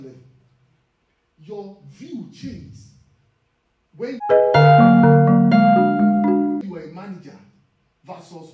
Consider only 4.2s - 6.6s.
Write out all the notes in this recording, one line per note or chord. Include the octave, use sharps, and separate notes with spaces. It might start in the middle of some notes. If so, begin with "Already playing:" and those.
Already playing: G#5
G#4 B4 D#5
D3 F5
F#3 A#3
D3
F#3 A#3
G#3 F5
D4 F#4
G#3
D4 F#4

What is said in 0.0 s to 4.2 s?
level your view changed when